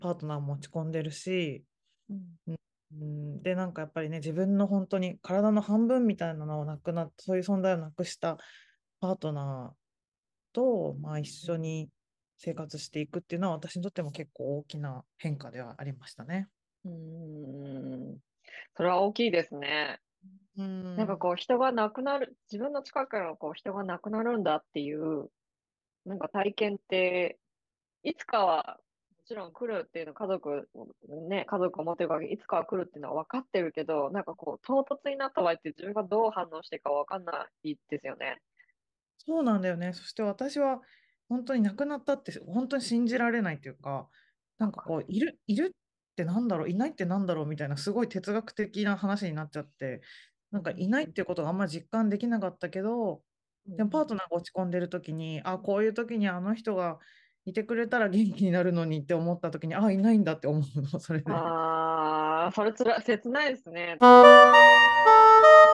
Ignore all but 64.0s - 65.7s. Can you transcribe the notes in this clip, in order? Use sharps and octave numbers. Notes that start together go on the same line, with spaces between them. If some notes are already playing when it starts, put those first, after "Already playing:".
B3
D5
A#5
A4
D#5